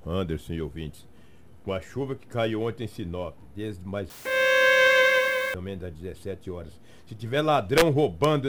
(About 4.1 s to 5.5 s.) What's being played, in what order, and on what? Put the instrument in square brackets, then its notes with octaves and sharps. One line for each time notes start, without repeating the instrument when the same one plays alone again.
[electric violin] C5 C#5